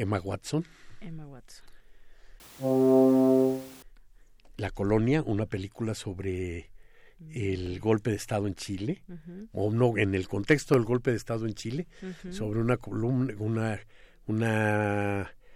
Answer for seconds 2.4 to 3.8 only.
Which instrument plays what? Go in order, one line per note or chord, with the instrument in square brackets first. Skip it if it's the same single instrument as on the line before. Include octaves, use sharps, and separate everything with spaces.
[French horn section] C3